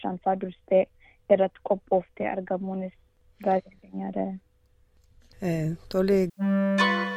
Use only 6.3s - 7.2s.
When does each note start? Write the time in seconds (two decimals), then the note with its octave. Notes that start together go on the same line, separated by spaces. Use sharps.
6.40 G3
6.78 F4 B4 C#6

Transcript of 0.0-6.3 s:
shanfaa dursitee irratti qophooftee argamuunis gaazexeenyaadha. Tole